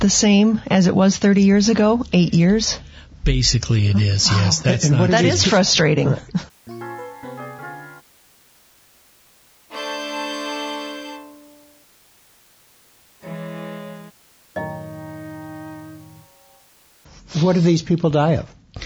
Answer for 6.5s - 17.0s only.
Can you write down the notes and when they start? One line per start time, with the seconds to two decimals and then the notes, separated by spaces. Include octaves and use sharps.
6.67 A#2 F4 C#6
6.81 C#4 A4 C5
6.98 B4
7.23 C3 B3 C4 B4 C#6
7.37 G#4 D5 G5
7.59 D3 C#4 F4
9.71 A3 D4 C5 A5 G6
13.23 E3 G#3 C#5
14.56 F#2 A2 D#3 D#4 C#5 D#5 G5 A#5